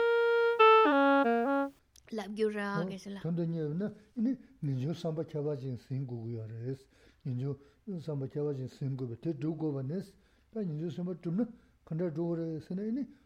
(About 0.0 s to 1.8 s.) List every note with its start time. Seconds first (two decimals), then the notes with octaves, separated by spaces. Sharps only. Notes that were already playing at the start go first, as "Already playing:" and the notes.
Already playing: A#4
0.59 A4
0.86 D4
0.92 C#4
1.24 A#3
1.46 C#4